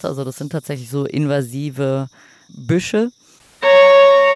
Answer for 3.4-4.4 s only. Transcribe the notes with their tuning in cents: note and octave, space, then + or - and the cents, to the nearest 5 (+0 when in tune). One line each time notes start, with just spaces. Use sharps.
C#5 +0 A#5 -10